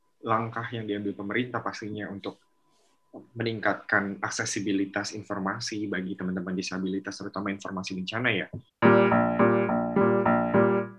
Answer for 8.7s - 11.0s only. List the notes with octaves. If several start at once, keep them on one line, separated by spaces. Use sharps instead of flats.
A#2 G3
A#1
A#2 G3
A#1
A#2 G3
A#1
A#2 G3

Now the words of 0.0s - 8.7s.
langkah yang diambil pemerintah pastinya untuk meningkatkan aksesibilitas informasi bagi teman-teman disabilitas terutama informasi bencana ya.